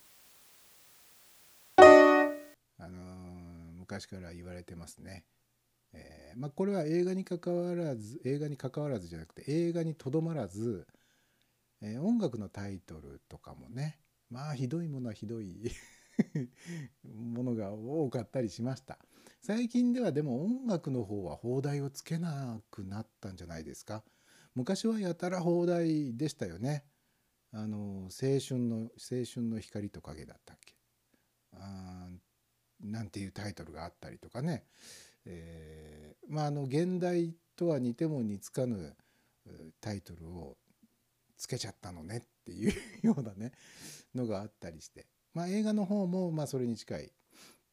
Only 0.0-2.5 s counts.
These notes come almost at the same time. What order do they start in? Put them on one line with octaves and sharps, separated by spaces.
F#4 D#5 D4